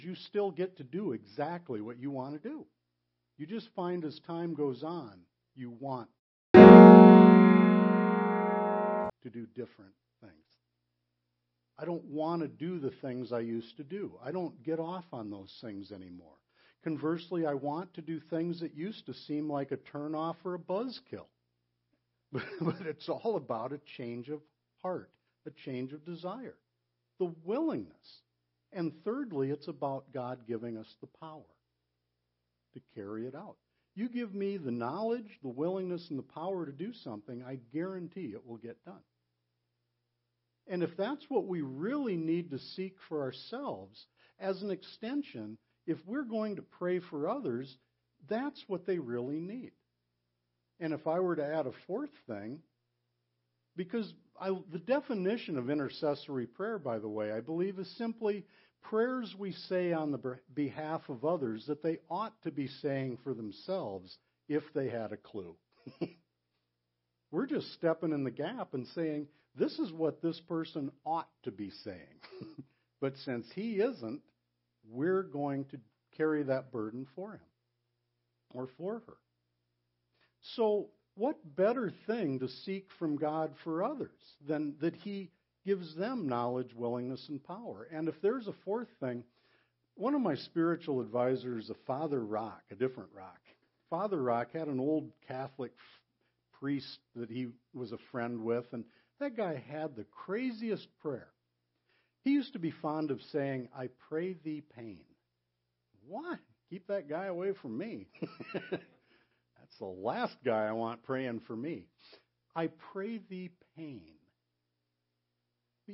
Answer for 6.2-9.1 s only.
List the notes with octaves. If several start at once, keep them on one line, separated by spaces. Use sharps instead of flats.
F#3 G#3 A#3